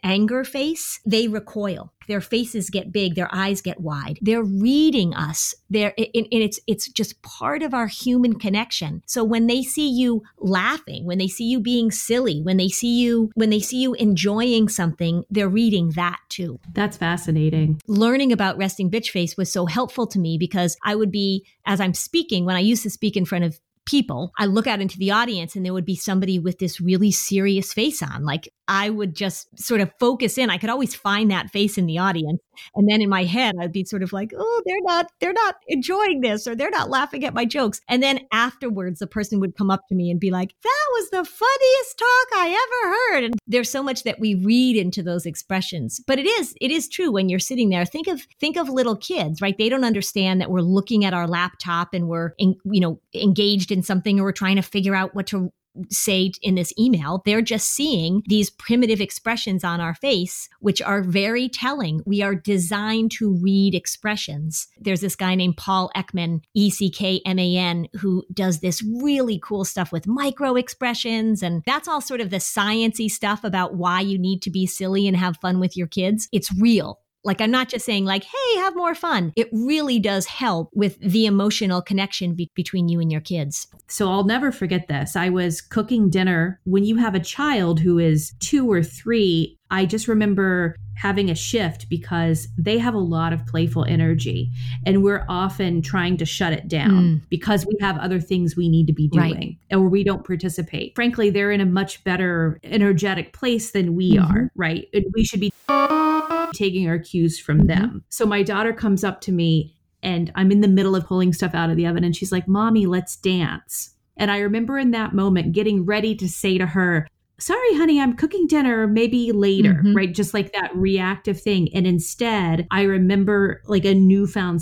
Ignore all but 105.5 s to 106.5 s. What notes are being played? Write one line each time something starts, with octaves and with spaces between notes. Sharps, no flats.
C#4 D5
D#4
E4